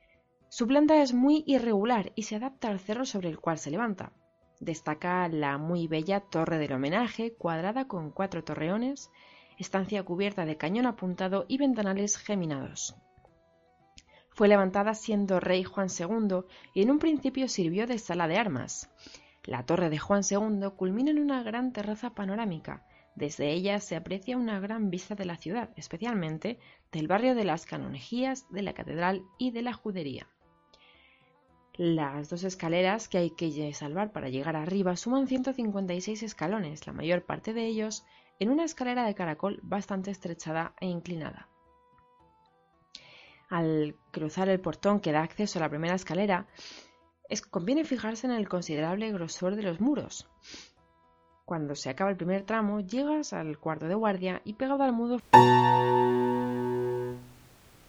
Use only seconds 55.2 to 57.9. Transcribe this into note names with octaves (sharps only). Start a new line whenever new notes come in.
B2 A5 A#5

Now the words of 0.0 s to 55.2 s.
Su planta es muy irregular y se adapta al cerro sobre el cual se levanta. Destaca la muy bella torre del homenaje, cuadrada con cuatro torreones, estancia cubierta de cañón apuntado y ventanales geminados. Fue levantada siendo rey Juan II y en un principio sirvió de sala de armas. La torre de Juan II culmina en una gran terraza panorámica. Desde ella se aprecia una gran vista de la ciudad, especialmente del barrio de las Canonejías, de la Catedral y de la Judería. Las dos escaleras que hay que salvar para llegar arriba suman 156 escalones, la mayor parte de ellos en una escalera de caracol bastante estrechada e inclinada. Al cruzar el portón que da acceso a la primera escalera, es, conviene fijarse en el considerable grosor de los muros. Cuando se acaba el primer tramo, llegas al cuarto de guardia y pegado al muro